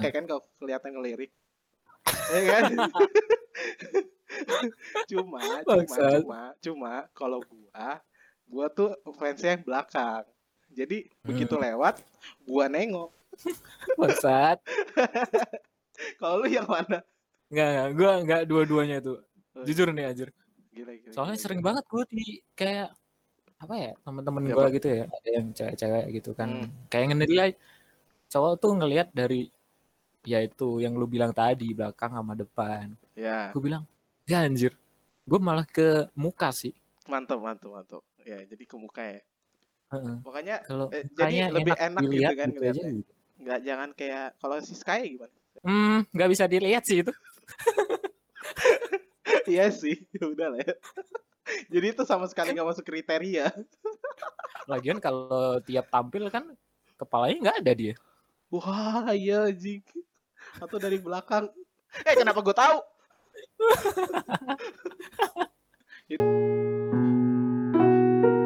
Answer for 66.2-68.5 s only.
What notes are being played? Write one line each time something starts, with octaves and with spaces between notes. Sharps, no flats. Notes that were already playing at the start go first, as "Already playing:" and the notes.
Already playing: A#2 G#4
B2
E4
B2 F#4
A#4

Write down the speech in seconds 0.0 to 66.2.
ya kan kalau kelihatan ngelirik. Ya kan? cuma, cuma, cuma, cuma kalau gua, gua tuh fansnya yang belakang. Jadi begitu Hmm. lewat, gua nengok. bangsat Kalau lu yang mana? nggak nggak gue nggak dua-duanya tuh jujur nih anjir Gila, gila, soalnya gila, sering gila. banget gue di kayak apa ya teman-teman Iya, gue gitu ya ada yang cewek-cewek gitu kan Hmm. kayak ngenilai cowok tuh ngelihat dari ya itu yang lu bilang tadi belakang sama depan Ya, gue bilang ya anjir gue malah ke muka sih mantap, mantap, mantap. Ya, jadi ke muka ya. Pokoknya kalau Eh, jadi lebih enak gitu dilihat kan aja ngeliatnya. gitu. nggak jangan kayak kalau si Sky gimana? hmm nggak bisa dilihat sih itu Iya sih, ya udah lah ya. Jadi itu sama sekali nggak masuk kriteria. lagian kalau tiap tampil kan kepalanya nggak ada dia Wah, iya anjing. Atau dari belakang. Eh, kenapa gue tahu? itu